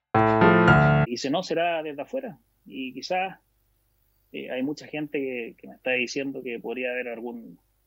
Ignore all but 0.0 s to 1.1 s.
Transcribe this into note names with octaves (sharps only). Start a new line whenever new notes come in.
A2
F3 A3
D2 F6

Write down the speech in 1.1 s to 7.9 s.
y si no, será desde afuera. Y quizás eh, hay mucha gente que, me está diciendo que podría haber algún